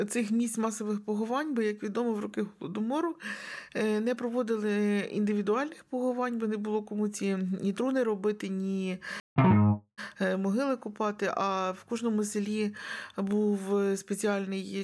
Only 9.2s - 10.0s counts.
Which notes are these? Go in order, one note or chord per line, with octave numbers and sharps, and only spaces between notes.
C3
F#3
G#2